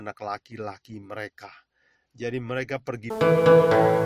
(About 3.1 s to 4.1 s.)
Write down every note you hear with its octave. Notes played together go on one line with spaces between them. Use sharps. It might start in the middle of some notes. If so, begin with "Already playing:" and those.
Already playing: A3
E3
E3
A2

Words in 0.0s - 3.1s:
anak laki-laki mereka. Jadi mereka pergi